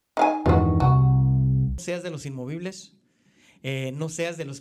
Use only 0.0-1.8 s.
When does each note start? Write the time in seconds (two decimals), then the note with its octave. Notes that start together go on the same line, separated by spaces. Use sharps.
0.17 D#4 F5 G#5
0.46 E2 G2 D#3 G#3 F#4
0.80 C2 F#4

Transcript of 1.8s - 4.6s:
seas de los inmovibles, eh, no seas de los